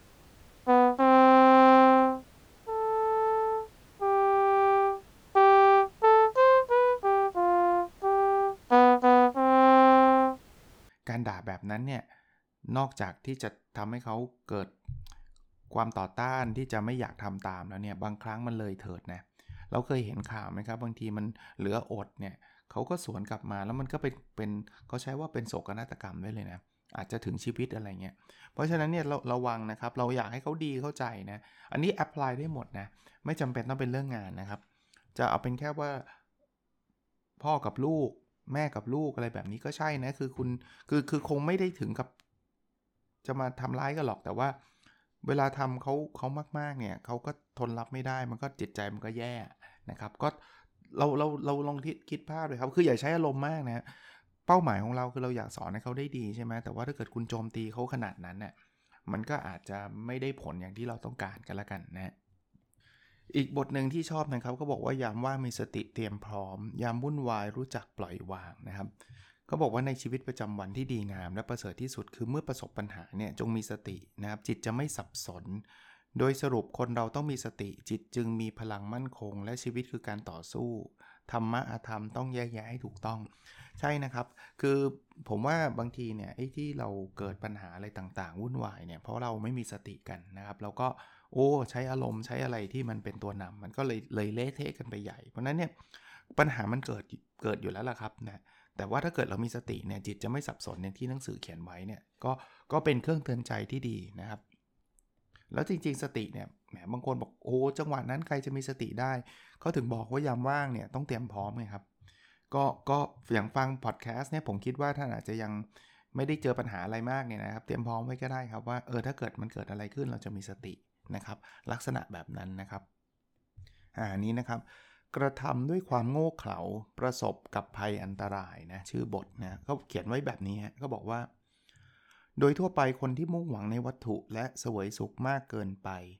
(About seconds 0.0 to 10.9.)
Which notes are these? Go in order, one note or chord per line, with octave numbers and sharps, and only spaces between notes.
B3
C4
A4
G4
G4
A4
C5
B4
G4
F4
G4
B3
B3
C4